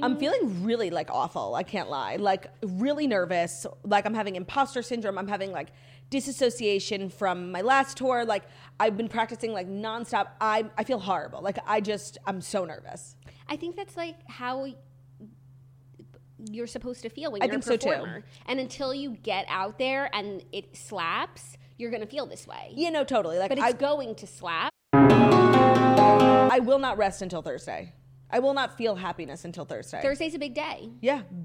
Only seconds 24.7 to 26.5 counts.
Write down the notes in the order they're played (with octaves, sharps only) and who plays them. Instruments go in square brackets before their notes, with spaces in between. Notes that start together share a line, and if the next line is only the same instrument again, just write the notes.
[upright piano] C#3
C3
[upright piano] A#2 [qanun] G#3
[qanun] F#4
C4
C4
G#3
C4